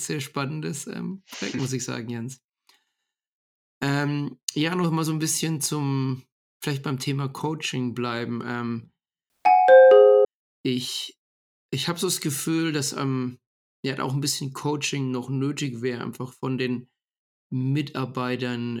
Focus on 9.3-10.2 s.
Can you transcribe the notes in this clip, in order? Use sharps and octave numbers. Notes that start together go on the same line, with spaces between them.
F#5 G#5
C5
G#4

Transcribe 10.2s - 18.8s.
ich ich habe so das Gefühl, dass ähm, ja auch ein bisschen Coaching noch nötig wäre, einfach von den Mitarbeitern,